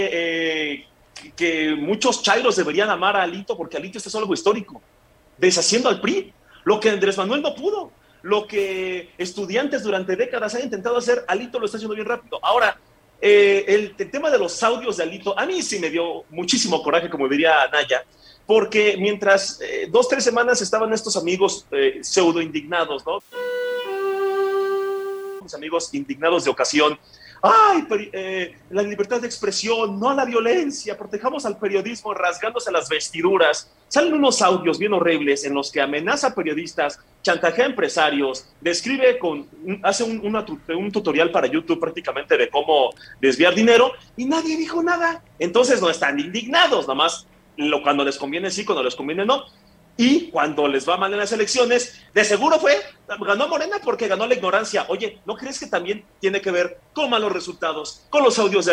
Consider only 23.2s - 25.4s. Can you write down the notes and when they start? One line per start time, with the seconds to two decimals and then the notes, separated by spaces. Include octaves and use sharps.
23.34 B4
23.88 G4